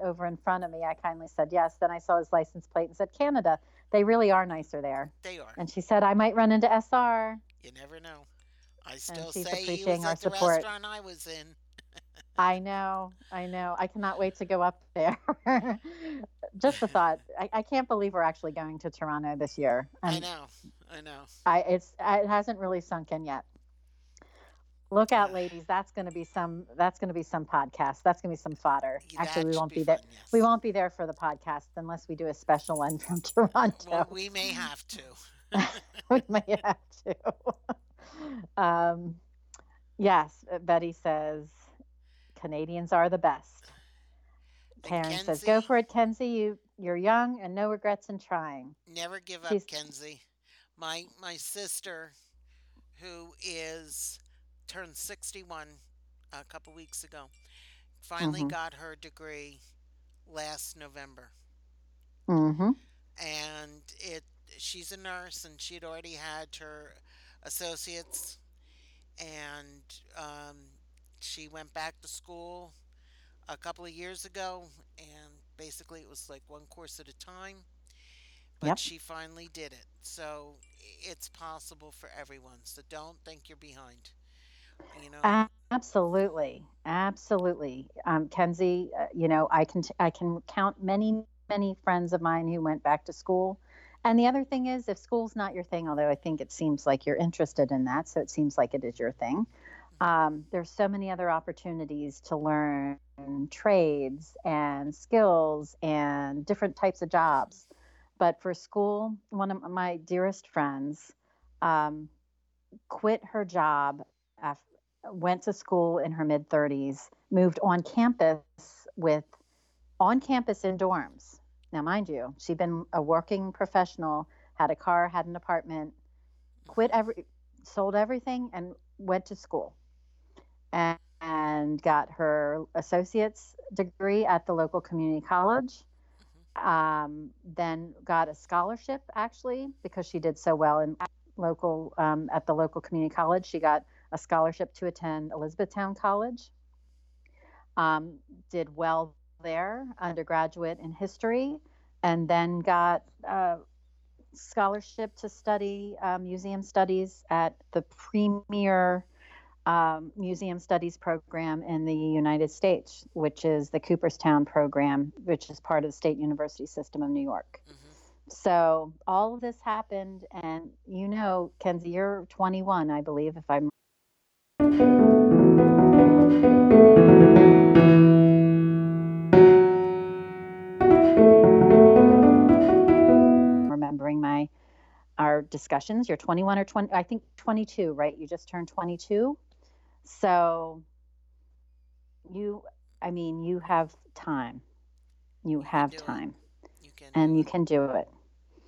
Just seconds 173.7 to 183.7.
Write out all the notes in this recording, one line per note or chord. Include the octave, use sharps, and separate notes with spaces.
D4
B3
A3
E3
F#3
B3
F#3
D4
B3
D4
B3
A3
E3
F#3
E3
F#3
E3
F#3
F#4
E4
A3
F#3
F#3
A3
B3
B3
D4
E4
F#4
E4
B3